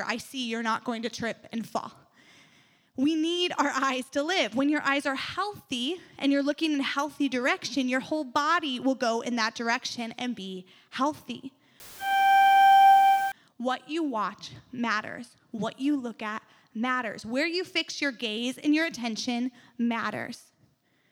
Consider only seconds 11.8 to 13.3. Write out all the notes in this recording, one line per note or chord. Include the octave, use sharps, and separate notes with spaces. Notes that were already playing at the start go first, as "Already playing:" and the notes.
G5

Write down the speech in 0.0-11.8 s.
I see you're not going to trip and fall. We need our eyes to live. When your eyes are healthy and you're looking in a healthy direction, your whole body will go in that direction and be healthy.